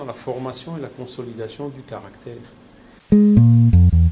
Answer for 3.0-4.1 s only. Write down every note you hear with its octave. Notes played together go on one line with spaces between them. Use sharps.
G#3
A#2
F2
E2